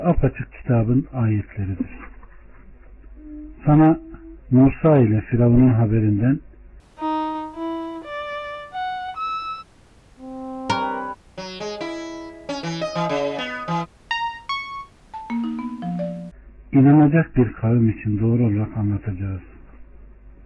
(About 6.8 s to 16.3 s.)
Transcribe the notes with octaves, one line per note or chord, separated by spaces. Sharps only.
D#4
E4
D5
F#5
E6
C4
G3 A#4 B4 C#5
F#3
G#3
E4
C#4
E3
D#5
E3
C#3
B3
E3
A#5
C#6
A5
A#3
D#4
B3
F3
D5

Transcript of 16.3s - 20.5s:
inanacak bir kavim için doğru olarak anlatacağız.